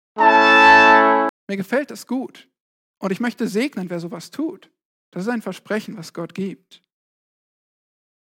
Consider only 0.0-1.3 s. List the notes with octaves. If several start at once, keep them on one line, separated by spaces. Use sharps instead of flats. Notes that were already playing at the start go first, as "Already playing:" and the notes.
A3 C#4 E4 A5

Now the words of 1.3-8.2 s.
mir gefällt das gut. Und ich möchte segnen, wer sowas tut. Das ist ein Versprechen, was Gott gibt.